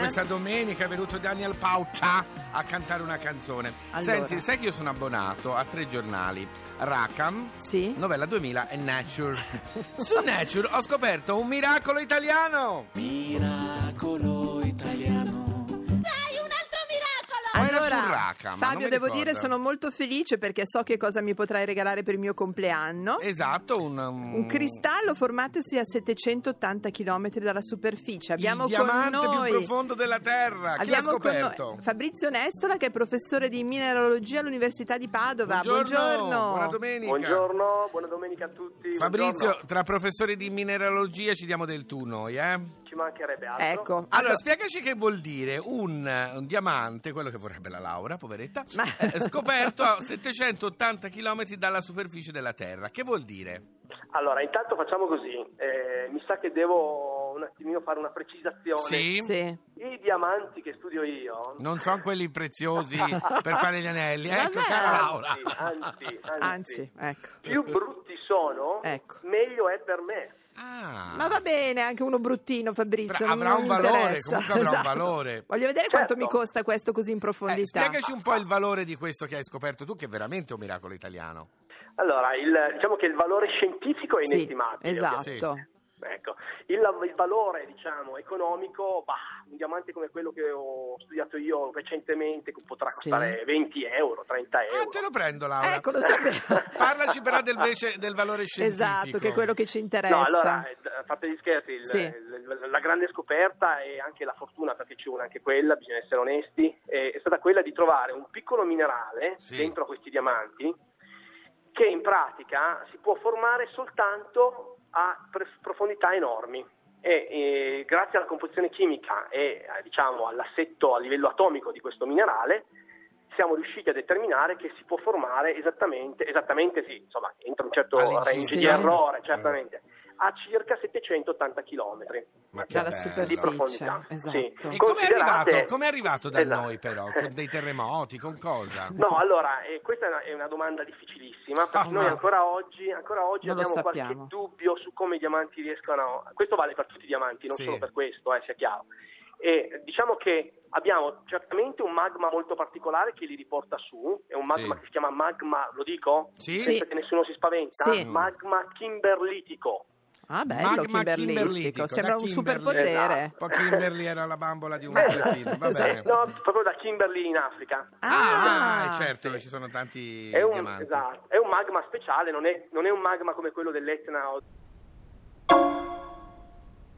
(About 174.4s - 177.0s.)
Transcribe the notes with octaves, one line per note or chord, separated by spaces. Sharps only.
D4 E4 F4 C#5 F5 C#6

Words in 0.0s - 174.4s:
Questa domenica è venuto Daniel Pauta a cantare una canzone. Allora. Senti, sai che io sono abbonato a tre giornali: Rackham, Sì. Novella 2000 e Nature. Su Nature ho scoperto un miracolo italiano. Miracolo Non Fabio, devo ricordo. dire, sono molto felice perché so che cosa mi potrai regalare per il mio compleanno. Esatto, un, Un cristallo formatosi a 780 km dalla superficie. Abbiamo il diamante con noi più profondo della Terra. Chi l'ha Abbiamo con scoperto? noi Fabrizio Nestola che è professore di mineralogia all'Università di Padova. Buongiorno, buona domenica. Buongiorno, buona domenica a tutti. Fabrizio, Buongiorno. tra professori di mineralogia ci diamo del tu noi, eh? Ci mancherebbe altro. Ecco. Allora, spiegaci che vuol dire un, un diamante, quello che vorrebbe la Laura, poveretta, Ma- eh, scoperto a 780 km dalla superficie della Terra. Che vuol dire? Allora, intanto facciamo così. Eh, mi sa che devo un attimino fare una precisazione. Sì? Sì. I diamanti che studio io. Non sono quelli preziosi per fare gli anelli. Ecco, Vabbè. cara Laura. Anzi, anzi, anzi. Anzi, ecco. più brutti sono, Ecco. meglio è per me. Ah. Ma va bene, anche uno bruttino, Fabrizio. Non- avrà un valore, comunque avrà un Esatto. valore. Voglio vedere quanto Certo. mi costa questo così in Eh, profondità. spiegaci un po' il valore di questo che hai scoperto tu, che è veramente un miracolo italiano. Allora, il- diciamo che il valore scientifico è Sì, inestimabile. esatto. Sì. Ecco, il, il valore diciamo, economico, bah, un diamante come quello che ho studiato io recentemente potrà Sì. costare 20 euro, 30 euro. Eh, te lo prendo, Laura. Ecco, lo sapevo. Parlaci però del, invece del valore scientifico. Esatto, che è quello che ci interessa. No, allora, eh, a parte gli scherzi, il- Sì. il- la grande scoperta e anche la fortuna, perché ci vuole anche quella, bisogna essere onesti, è, è stata quella di trovare un piccolo minerale Sì. dentro questi diamanti che in pratica si può formare soltanto a profondità enormi. E, eh, grazie alla composizione chimica e eh, diciamo, all'assetto a livello atomico di questo minerale siamo riusciti a determinare che si può formare esattamente, esattamente sì, insomma, entro un certo range di errore, certamente, a circa 780 km Ma che Dalla bello. di superficie. profondità. Esatto. Sì. E com'è Considerate- arrivato, com'è arrivato da Esatto. noi però? Con dei terremoti, con cosa? No, allora, eh, questa è una, è una domanda difficilissima perché Ah, noi ma- ancora oggi, ancora oggi abbiamo qualche dubbio su come i diamanti riescano. Questo vale per tutti i diamanti, non Sì. solo per questo, eh, sia chiaro. E diciamo che abbiamo certamente un magma molto particolare che li riporta su, è un magma Sì. che si chiama magma, lo dico? Sì? Senza che nessuno si spaventa? Sì. Magma kimberlitico. Ah, bello, Magma Kimberlitico. kimberlitico, Sembra un Kimberly. superpotere. Poi Kimberly era la bambola di un Eh, film, va esatto. bene. No, proprio da Kimberley in Africa. Ah, Ah, certo, ci sono tanti È un, diamanti. esatto, è un magma speciale, non è, non è un magma come quello dell'Etna o